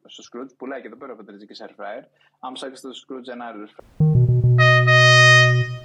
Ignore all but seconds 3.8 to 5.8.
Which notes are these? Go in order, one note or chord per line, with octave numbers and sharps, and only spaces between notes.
D#3
B2
B2
B2
D#5
D#5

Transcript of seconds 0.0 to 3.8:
στο Scrooge. Πουλάει και εδώ πέρα ο Πετρετζίκης air fryer. Αν ψάξετε στο Scrooge ένα air